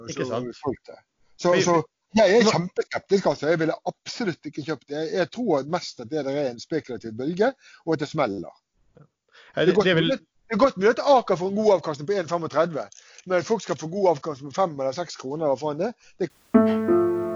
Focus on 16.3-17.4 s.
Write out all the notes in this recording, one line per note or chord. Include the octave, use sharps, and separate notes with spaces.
A3
F3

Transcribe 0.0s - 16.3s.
Og så, så, det. så, så jeg er kjempeskeptisk. altså. Jeg ville absolutt ikke kjøpt det. Jeg tror mest at det der er en spekulativ bølge, og at det smeller. Eh, Det Det, det vil... det er godt mulig at Aker får en god avkastning på 1,35, men at folk skal få god avkastning på 5 eller 6 kroner, eller det, det